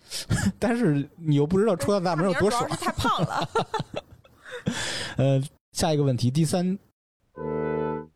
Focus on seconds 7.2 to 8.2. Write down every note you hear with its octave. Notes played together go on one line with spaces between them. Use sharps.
D#2 A4 B4